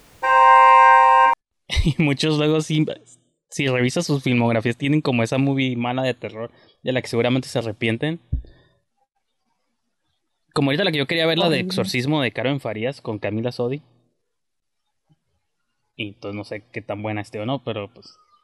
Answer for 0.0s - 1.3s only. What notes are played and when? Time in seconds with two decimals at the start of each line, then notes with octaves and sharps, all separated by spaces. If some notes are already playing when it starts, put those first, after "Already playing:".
0.23 C5 G5 A#5